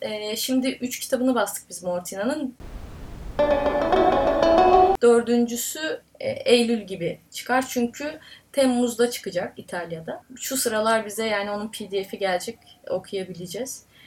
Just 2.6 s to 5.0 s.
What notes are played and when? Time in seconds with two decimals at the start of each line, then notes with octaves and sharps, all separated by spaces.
3.39 D4
3.51 C#4
3.66 D4
3.82 E4
3.92 F#4
3.96 E4
4.12 C#4
4.27 D4
4.43 E4
4.58 F#4
4.73 G4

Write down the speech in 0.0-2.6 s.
E, şimdi üç kitabını bastık biz Mortina'nın.